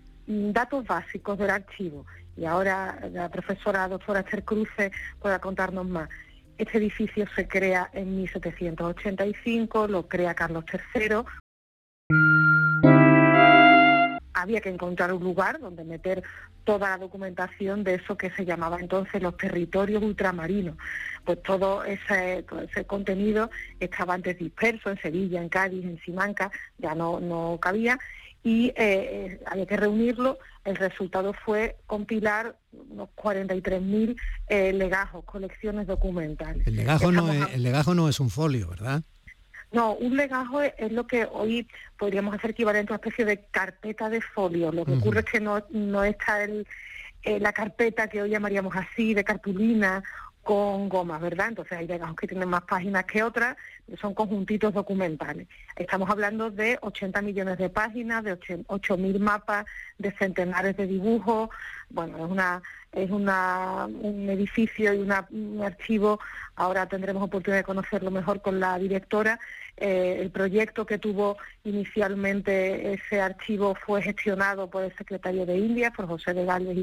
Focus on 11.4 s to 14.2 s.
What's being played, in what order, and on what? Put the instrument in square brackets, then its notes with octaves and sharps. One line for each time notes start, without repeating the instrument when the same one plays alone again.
[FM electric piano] D#3 [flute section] F6
[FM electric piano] D3 C4 D#4 [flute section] E4 G4
[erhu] F5